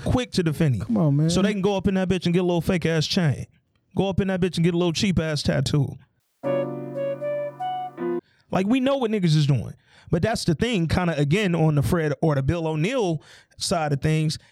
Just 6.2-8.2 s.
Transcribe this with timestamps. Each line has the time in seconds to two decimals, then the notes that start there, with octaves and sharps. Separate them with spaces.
6.43 C#3 F#3 B3 D4 F4 C#5
6.95 C#5
7.21 D5
7.60 F#5
7.97 F3 B3 F4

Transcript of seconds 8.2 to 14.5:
Like we know what niggas is doing. But that's the thing, kind of again on the Fred or the Bill O'Neill side of things.